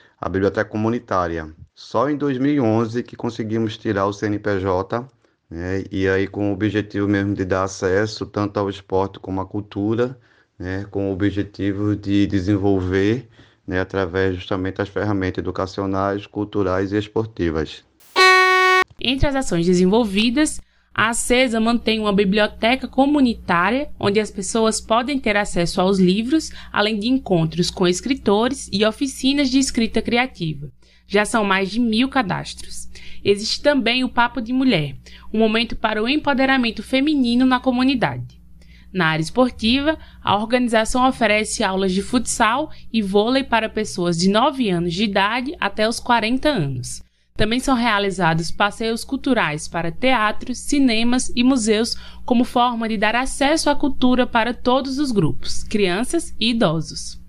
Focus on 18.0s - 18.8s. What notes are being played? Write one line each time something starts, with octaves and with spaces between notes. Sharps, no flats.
F#4